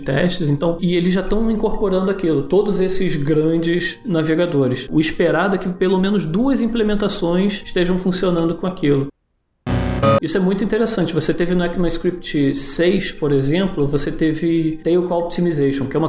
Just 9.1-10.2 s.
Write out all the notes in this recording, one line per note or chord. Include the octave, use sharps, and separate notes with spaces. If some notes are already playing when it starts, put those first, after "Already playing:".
A#1 F#2 B2
G#2 C#3 A3 C#5 D#6